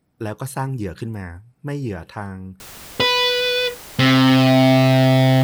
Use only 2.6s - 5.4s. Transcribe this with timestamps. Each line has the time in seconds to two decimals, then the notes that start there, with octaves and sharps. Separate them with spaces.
3.00 B4
3.99 C3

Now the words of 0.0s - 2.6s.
แล้วก็สร้างเหยื่อขึ้นมาไม่เหยื่อทาง